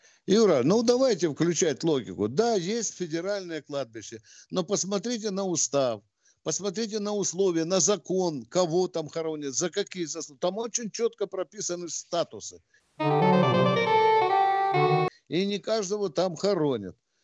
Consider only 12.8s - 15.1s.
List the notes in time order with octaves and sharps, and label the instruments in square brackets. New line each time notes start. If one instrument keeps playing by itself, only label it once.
[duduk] D3 [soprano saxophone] D#4
[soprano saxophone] G4
[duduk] F#3 [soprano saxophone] A4
[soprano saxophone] C5
[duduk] C3 [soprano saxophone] D5
[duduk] A#2
[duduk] C3 [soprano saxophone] C5
[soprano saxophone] D5
A#4
A4
F#4
G4
[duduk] D3 [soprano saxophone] F#4
[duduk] D#3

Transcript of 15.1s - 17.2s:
И не каждого там хоронят.